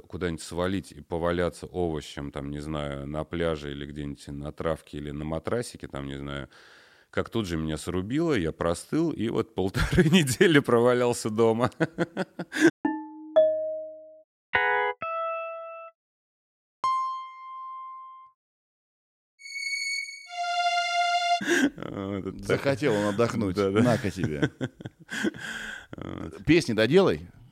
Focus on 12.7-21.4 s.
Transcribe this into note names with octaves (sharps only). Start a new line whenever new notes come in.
D#4
D#5
G#4 B4 F#5 A#5
E5
C6
C#7
F5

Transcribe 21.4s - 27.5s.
Захотел он отдохнуть. На-ка тебе. Песни доделай,